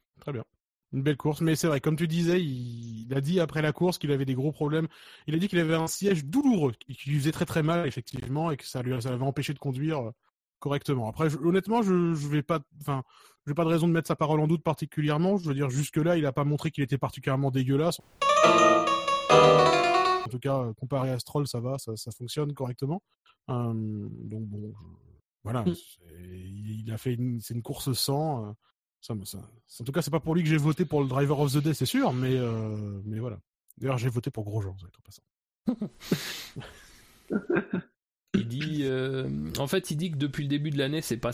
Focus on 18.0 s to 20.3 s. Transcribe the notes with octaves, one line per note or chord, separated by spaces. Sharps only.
C#5
D5
D#5
A2 F3 A#3 E5
D#5
C#5
C#5
D#2 D3 G3 B3 G#4
G4
F#4
E4
F4
F4
F#4
F#4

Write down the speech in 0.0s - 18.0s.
très bien. Une belle course, mais c'est vrai, comme tu disais, il, il a dit après la course qu'il avait des gros problèmes. Il a dit qu'il avait un siège douloureux, qui lui faisait très très mal effectivement, et que ça lui, ça l'avait empêché de conduire euh, correctement. Après, je- honnêtement, je, je vais pas, enfin, j'ai pas de raison de mettre sa parole en doute particulièrement. Je veux dire, jusque là, il a pas montré qu'il était particulièrement dégueulasse.